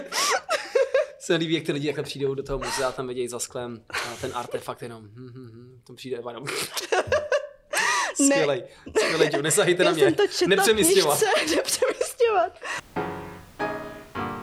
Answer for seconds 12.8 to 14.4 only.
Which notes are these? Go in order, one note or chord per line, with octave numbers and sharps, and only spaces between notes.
F#2 C#3 E3 F3
A#1 C#3 D#4 G#5
G2 A#2 D3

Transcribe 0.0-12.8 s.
se líbí, jak ty lidi jak přijdou do toho muzea, tam vidějí za sklem a ten artefakt jenom. Hm, hm, hm, tam přijde Eva Skvělej, skvělej, Joe, nesahejte na Já mě. jsem to četla Nepřemysťovat. nepřemysťovat.